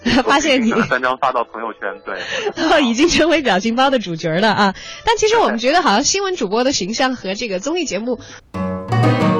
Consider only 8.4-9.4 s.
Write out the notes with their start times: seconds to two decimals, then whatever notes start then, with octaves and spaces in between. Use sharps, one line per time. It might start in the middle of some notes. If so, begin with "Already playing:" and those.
8.54 F#2
8.88 A#2 F#4
9.03 B3 C4 D#4
9.20 D#3 F#3 A#3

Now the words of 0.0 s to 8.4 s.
发现你三张发到朋友圈，对， 已经成为表情包的主角了啊！但其实我们觉得，好像新闻主播的形象和这个综艺节目，